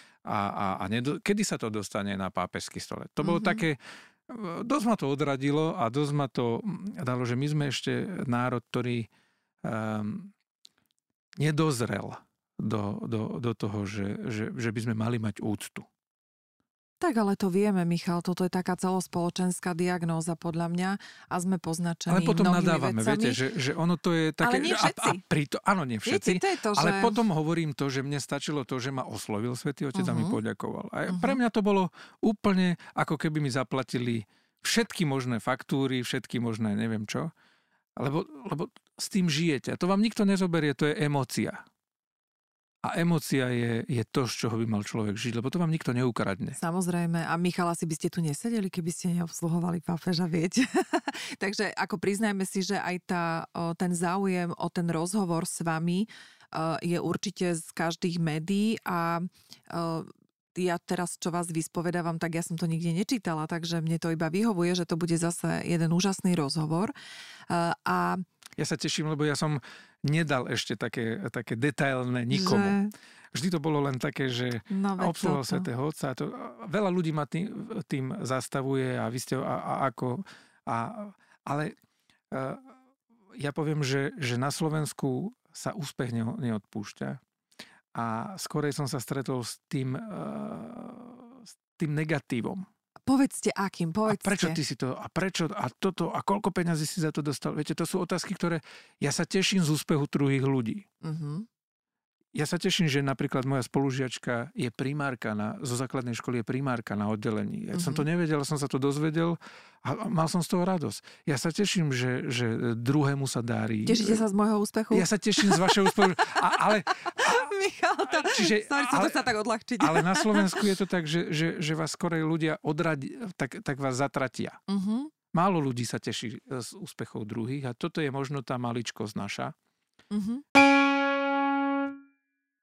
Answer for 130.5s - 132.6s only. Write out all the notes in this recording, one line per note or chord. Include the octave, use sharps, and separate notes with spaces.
C#4 G#5 D7